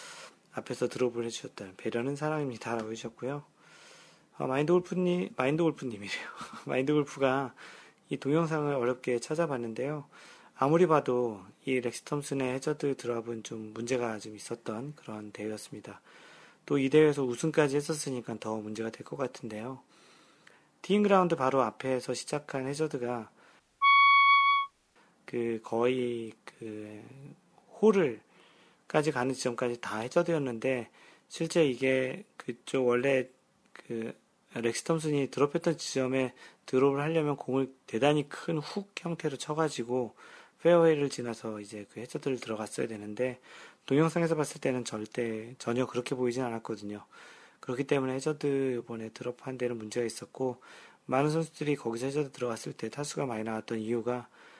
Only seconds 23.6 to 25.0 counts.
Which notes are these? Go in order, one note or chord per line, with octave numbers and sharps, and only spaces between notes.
C#6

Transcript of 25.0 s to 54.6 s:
그 거의 그 홀을 까지 가는 지점까지 다 해저드였는데 실제 이게 그쪽 원래 그 렉시 톰슨이 드롭했던 지점에 드롭을 하려면 공을 대단히 큰 훅 형태로 쳐가지고 페어웨이를 지나서 이제 그 해저드를 들어갔어야 되는데 동영상에서 봤을 때는 절대 전혀 그렇게 보이진 않았거든요. 그렇기 때문에 해저드 이번에 드롭한 데는 문제가 있었고 많은 선수들이 거기서 해저드 들어갔을 때 타수가 많이 나왔던 이유가